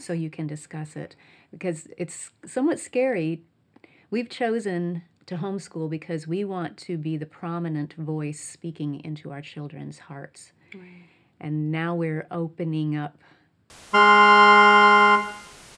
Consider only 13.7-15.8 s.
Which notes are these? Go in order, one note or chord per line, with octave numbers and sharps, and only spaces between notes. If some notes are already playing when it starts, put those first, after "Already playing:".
G#3 C6 F6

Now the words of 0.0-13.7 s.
so you can discuss it. Because it's somewhat scary. We've chosen to homeschool because we want to be the prominent voice speaking into our children's hearts. And now we're opening up